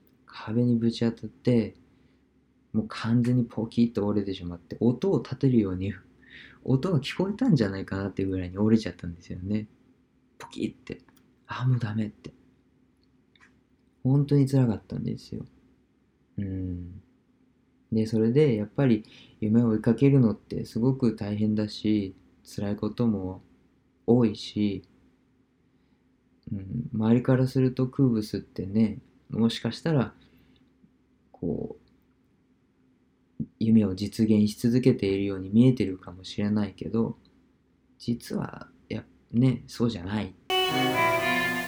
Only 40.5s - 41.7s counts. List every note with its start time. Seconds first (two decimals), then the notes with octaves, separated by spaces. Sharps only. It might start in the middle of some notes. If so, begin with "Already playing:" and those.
Already playing: F#4
40.66 C3 D#3
40.94 A#2 F3 E4
41.22 B2 F4